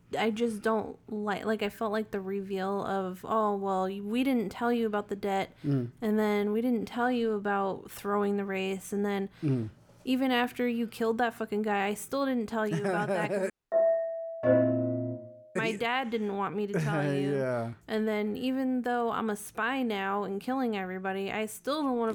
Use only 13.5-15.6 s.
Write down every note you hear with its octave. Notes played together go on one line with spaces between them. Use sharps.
E5
A#2 C4 E4 C5 D#5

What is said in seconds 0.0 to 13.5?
I just don't like like I felt like the reveal of oh well we didn't tell you about the debt and then we didn't tell you about throwing the race and then even after you killed that fucking guy I still didn't tell you about that because